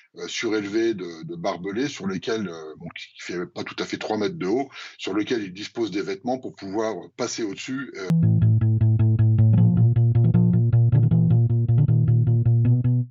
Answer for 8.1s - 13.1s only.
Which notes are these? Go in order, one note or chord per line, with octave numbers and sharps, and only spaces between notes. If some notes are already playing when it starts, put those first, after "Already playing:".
Already playing: E3
A2
A2
A2
A2
A2
A2
A2
F#3
A#2 F3
A#2
A#2
A#2
E3
A#2 F3
A#2
A#2
A#2 D3
D#3
A#2 E3
A#2
A#2
A#2
D3
A#2 D#3
A#2
A#2
A#2
B2
B2